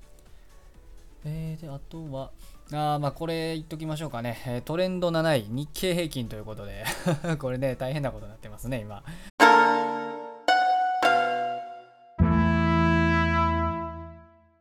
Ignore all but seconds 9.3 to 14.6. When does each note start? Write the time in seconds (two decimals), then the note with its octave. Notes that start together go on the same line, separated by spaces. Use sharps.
9.40 D3 A#3 A4 A#4
10.48 F#5
11.03 B2 F5
12.20 E2 E3 A3 E4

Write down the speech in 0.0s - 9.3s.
えー、で、あとは、あまあこれ言っときましょうかね。トレンド7位、日経平均ということで これね、大変なことになってますね、今。